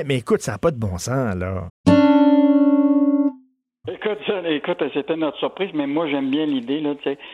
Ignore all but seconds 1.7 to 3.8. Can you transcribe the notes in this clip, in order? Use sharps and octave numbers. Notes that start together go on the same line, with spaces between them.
C#4 D4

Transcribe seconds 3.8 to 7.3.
Écoute, écoute c'était notre surprise, mais moi, j'aime bien l'idée, là, tu sais.